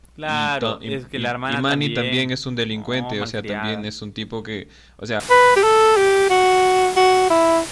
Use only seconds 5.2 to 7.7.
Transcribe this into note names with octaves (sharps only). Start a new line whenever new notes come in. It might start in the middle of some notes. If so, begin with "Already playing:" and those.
B4
G4
A4
G4
F#4
F#4
E4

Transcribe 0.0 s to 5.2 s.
Claro, es que la hermana. Y Manny también, es un delincuente, o sea, también es un tipo que, o sea,